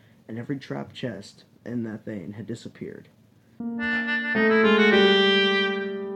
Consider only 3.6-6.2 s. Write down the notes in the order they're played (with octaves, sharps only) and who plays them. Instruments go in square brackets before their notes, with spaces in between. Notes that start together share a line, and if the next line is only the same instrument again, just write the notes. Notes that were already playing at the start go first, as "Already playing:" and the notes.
Already playing: [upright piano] A#3
[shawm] D4
D4
D4
[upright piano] A3 [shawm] D#4
[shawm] E4
[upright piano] G#3 [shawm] F4
[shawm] F#4
[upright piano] G3 [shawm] G4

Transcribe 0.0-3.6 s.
and every trap chest in that thing had disappeared.